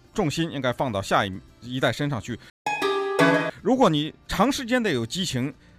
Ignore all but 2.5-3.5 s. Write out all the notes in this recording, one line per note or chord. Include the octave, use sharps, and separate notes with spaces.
G#5
G4 G#4
E3 C#4 D4 G#4 B4
D#5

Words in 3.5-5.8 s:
如果你长时间的有激情，